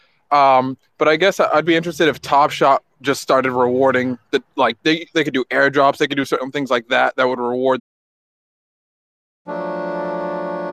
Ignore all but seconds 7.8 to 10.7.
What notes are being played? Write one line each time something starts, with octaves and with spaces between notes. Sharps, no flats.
F3 F#3 A3 D4